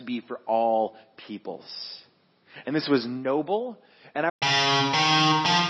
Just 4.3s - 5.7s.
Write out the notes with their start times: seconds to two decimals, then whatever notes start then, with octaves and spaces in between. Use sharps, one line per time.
4.42 C#3
4.94 D#3
5.46 F3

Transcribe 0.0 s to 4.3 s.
to be for all peoples. And this was noble, and I